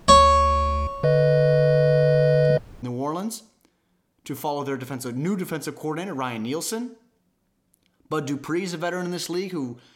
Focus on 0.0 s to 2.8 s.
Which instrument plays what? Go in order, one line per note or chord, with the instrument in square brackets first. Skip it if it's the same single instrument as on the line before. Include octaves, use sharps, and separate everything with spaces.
[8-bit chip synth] D2 [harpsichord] C#5
[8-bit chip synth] D3 B4 D#5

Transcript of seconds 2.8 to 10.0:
New Orleans to follow their defensive new defensive coordinator, Ryan Nielsen. Bud Dupree is a veteran in this league who